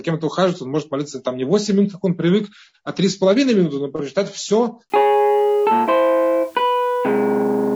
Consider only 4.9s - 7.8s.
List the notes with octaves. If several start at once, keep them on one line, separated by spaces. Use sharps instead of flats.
G#4 C#5
A#2 A4
E4 C5
B4
C3 G#3